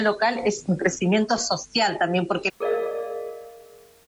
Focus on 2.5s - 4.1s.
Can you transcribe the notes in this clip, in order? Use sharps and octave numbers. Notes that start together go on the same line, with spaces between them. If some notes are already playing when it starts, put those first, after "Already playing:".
G#4 A#4 D5 D#5 F5